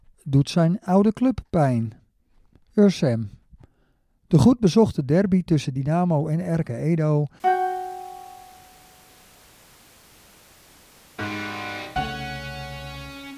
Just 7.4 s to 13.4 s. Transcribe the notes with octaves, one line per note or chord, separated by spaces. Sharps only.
F#4 G5
G#2 B2 G3
C2 C#3 A3 C#4 C#5 F#5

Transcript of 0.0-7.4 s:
doet zijn oude club pijn. Ursem. De goed bezochte derby tussen Dynamo en RK Edo